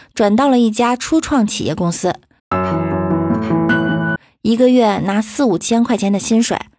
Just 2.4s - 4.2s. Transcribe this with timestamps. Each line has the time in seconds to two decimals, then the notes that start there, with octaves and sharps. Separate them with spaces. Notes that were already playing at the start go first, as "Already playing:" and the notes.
2.51 F#2 E6
2.71 E3
2.91 F#2
3.10 E3
3.30 A2
3.50 E3
3.69 A2 F#6
3.89 E3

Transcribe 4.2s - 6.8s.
一个月拿四五千块钱的薪水，